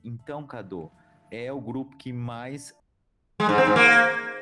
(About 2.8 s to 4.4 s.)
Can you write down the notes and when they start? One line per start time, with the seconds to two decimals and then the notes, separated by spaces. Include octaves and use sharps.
3.40 G#3
3.49 G#2
3.58 C4
3.67 G#2
3.76 A#3